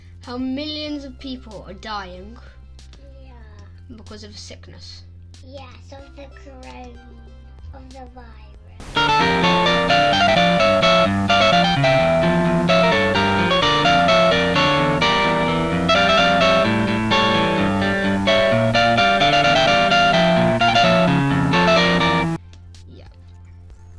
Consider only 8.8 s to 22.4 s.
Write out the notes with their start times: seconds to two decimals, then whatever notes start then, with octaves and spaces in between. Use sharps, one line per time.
8.96 D3 A#4
9.09 A4
9.19 F2 G4 A#4
9.43 F3 A4 C#5
9.66 F2 A#4 D5
9.89 D3 D5 F5
10.12 G2 G5
10.20 F5
10.28 E5 G5
10.36 F3 D5 F5
10.59 G2 C#5 E5
10.82 F3 C#5 E5
11.05 G2
11.29 G2 D5 F5
11.40 C#5 E5
11.52 F3 D5 F5
11.64 G5
11.76 C#3
11.84 E5 G5
12.00 E2
12.23 F3
12.45 E2
12.69 F3 C#5 E5
12.83 A#4
12.92 G2 A4 C#5
13.15 G2 G4 A#4
13.39 F3
13.51 C#5
13.62 D3 A#4 D5
13.85 F2 D5 F5
14.08 F3 C#5 E5
14.31 F2 A#4 D5
14.56 D3 A4 C#5
14.78 E2
15.02 G3 A#4 D5
15.24 E2
15.48 E3
15.72 F2
15.89 E5
15.95 G3 D5 F5
16.09 E5
16.18 F2 D5 F5
16.41 G3 C#5 E5
16.65 A2
16.88 A2
17.11 G3 A4 C#5
17.34 E3
17.58 G2
17.82 G3
18.04 G2
18.27 G3 C#5 E5
18.52 A#2
18.74 A#2 D5 F5
18.98 G3 D5 F5
19.20 D3 D5 F5
19.33 D5 F5
19.44 E2 D5 F5
19.55 E5 G5
19.67 G3 D5 F5
19.91 E2 D5 F5
20.13 F3 E5 G5
20.37 A#2
20.61 A#2 F5
20.68 G5
20.75 D5 F5
20.83 F3 C#5 E5
21.08 C#3
21.31 F2
21.53 F3 A4 C#5
21.67 E5
21.76 F2 A#4 D5
22.00 E3 A#4 D5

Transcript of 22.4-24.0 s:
Yeah.